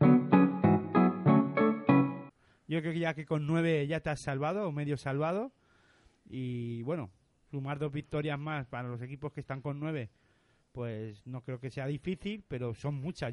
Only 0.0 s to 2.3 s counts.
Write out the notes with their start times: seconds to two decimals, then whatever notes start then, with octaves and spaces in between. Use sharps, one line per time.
0.01 D3 F#3 B3
0.32 D3 F#3 C#4 G#4 B4
0.64 G#2 E3 F#4
0.95 F#3 B3 E4 G#4
1.26 D3 F#3 A3 C#4
1.57 A3 D4 A4 C#5
1.89 C#3 F#3 C#4 E4 B4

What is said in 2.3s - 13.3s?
Yo creo que ya que con 9 ya te has salvado o medio salvado. Y bueno, sumar dos victorias más para los equipos que están con 9, pues no creo que sea difícil, pero son muchas.